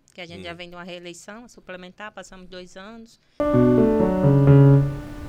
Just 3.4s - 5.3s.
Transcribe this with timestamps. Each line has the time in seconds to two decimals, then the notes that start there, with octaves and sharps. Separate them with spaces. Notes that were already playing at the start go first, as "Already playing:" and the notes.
Already playing: D4
3.53 B2
3.78 A3
4.00 F#3
4.23 C#3
4.47 C#3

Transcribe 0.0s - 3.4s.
Que a gente Hum. já vem de uma reeleição, suplementar, passamos dois anos.